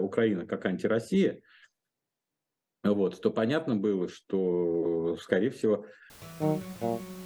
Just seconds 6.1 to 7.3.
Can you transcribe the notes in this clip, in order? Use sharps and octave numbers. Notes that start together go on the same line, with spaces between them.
E3
D#3 F#3
F#3
F3
A#2 F#3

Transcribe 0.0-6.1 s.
Украина как антироссия, вот, то понятно было, что, скорее всего,